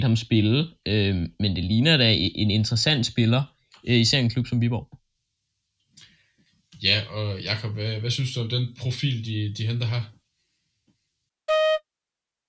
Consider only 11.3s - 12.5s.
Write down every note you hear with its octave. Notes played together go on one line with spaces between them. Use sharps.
D#5